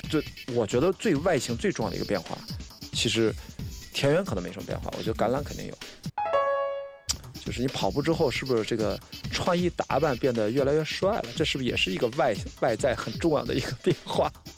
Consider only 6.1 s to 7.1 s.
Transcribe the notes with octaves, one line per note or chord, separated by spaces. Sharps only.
G#5
E5
C#5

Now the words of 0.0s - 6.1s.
就我觉得最外形最重要的一个变化，其实田园可能没什么变化，我觉得橄榄肯定有。